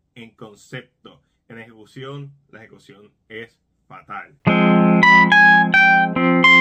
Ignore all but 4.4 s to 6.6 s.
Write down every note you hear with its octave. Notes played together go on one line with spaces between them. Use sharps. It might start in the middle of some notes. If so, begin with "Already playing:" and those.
F3 G#3 C4
B5
G#5
G5
F3 C4
C6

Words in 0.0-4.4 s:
en concepto. En ejecución, la ejecución es fatal.